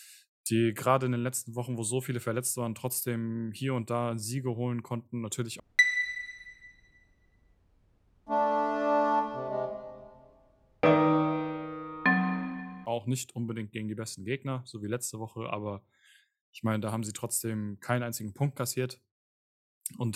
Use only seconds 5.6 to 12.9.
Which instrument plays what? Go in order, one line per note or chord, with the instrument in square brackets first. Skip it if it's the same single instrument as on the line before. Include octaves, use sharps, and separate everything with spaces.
[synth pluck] B6
[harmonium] A3 D4
C3
C3 G#3
[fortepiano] D#3 [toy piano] B4 D6 [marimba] D5 E5
[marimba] F#3 C4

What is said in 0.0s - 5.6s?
die gerade in den letzten Wochen, wo so viele verletzt waren, trotzdem hier und da Siege holen konnten. Natürlich